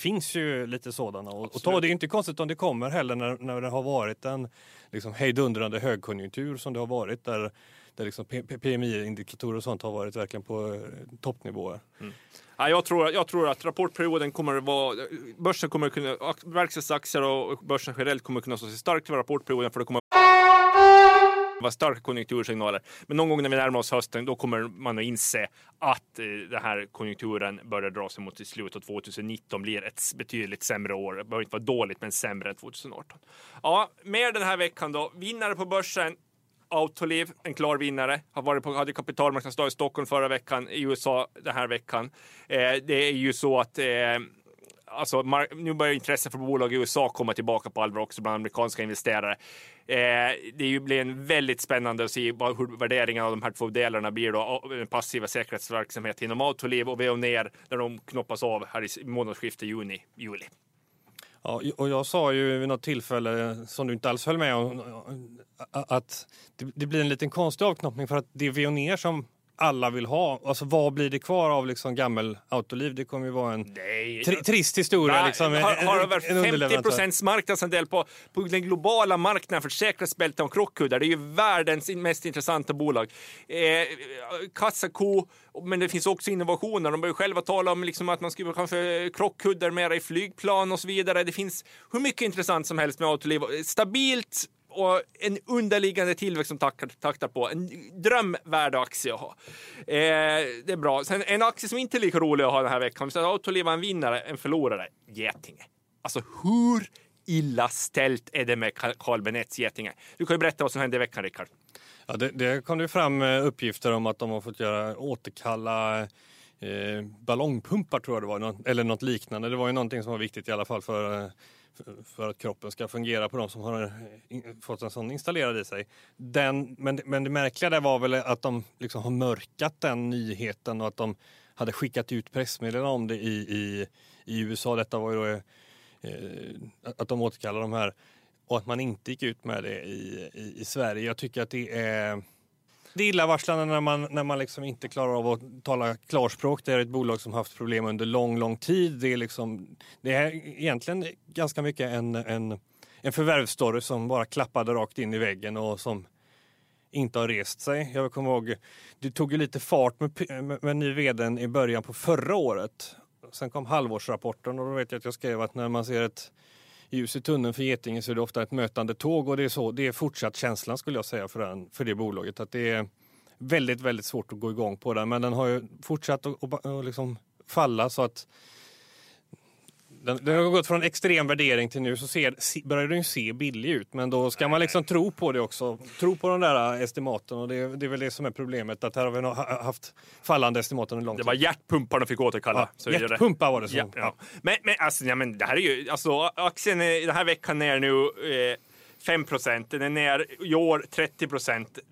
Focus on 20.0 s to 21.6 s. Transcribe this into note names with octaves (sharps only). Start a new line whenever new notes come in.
F#4
G4